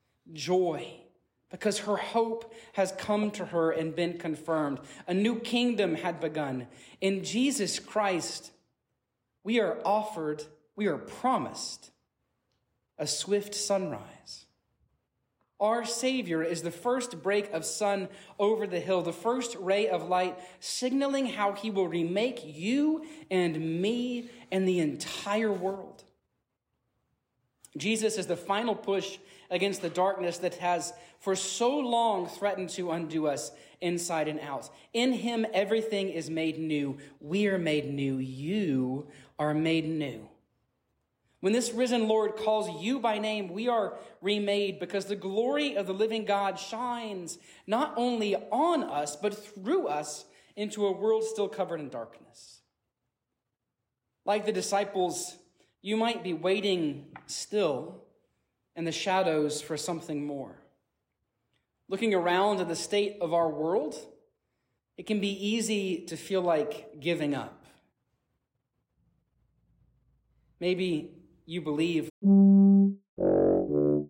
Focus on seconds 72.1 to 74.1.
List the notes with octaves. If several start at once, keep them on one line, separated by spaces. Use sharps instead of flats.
G3
F#1
D2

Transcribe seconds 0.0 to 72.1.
joy, because her hope has come to her and been confirmed. A new kingdom had begun. In Jesus Christ, we are offered we are promised a swift sunrise. Our Savior is the first break of sun over the hill, the first ray of light, signaling how He will remake you and me and the entire world. Jesus is the final push against the darkness that has for so long threatened to undo us inside and out. In Him, everything is made new. We are made new. You are made new. When this risen Lord calls you by name, we are remade because the glory of the living God shines not only on us, but through us into a world still covered in darkness. Like the disciples, you might be waiting still in the shadows for something more. Looking around at the state of our world, it can be easy to feel like giving up. Maybe you believe,